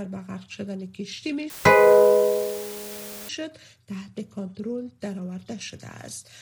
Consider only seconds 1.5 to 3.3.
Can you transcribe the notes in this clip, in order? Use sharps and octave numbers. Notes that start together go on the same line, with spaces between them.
G#3 B4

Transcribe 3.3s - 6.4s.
شد تحت کنترل درآورده شده است.